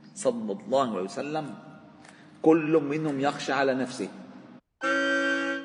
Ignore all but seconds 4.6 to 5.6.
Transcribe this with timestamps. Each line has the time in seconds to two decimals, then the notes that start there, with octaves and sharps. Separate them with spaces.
4.83 E3 C#4 G6